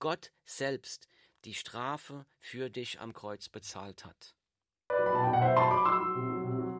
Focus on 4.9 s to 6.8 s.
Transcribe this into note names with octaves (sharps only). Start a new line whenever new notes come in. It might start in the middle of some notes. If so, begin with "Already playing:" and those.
Already playing: B4 D5
F#3
B5
B2 A5
B2 G5
F#5
F#3 C5 E5
F#3 A5 C6
F#3 B5 D6
F#3 C6 E6
F#3
C3
F#3
C3
F#3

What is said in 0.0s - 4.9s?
Gott selbst, die Strafe für dich am Kreuz bezahlt hat